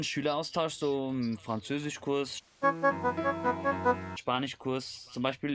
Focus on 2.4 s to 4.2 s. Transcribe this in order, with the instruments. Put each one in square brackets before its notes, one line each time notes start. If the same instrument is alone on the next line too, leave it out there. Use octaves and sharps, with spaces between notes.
[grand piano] E3 [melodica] C#4 C#5
[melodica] C#4 C#5
[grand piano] F#2
[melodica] B3 B4
[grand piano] E4
[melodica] C#4 C#5
[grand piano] F#2 [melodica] B3 B4
[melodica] C#4 C#5
[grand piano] F#2
[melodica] B3 B4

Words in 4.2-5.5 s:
Spanischkurs zum Beispiel.